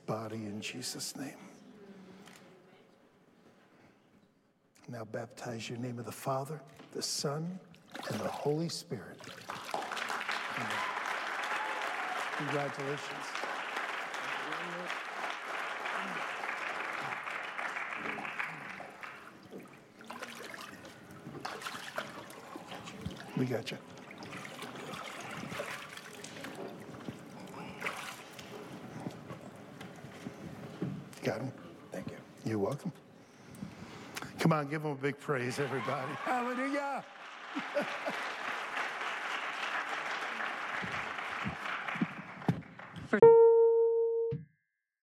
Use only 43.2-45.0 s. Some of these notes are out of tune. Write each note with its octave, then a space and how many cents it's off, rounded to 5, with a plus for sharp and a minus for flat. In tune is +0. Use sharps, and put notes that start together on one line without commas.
A#4 -30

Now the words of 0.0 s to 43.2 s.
body in Jesus' name. Now baptize your name of the Father, the Son, and the Holy Spirit. Amen. Congratulations. We got you. Got him? Thank you. You're welcome. Come on, give him a big praise, everybody. Hallelujah. For